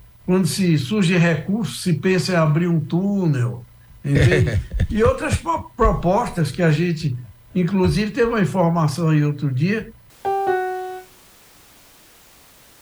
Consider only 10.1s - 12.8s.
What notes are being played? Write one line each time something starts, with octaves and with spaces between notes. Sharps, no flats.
G4
F#4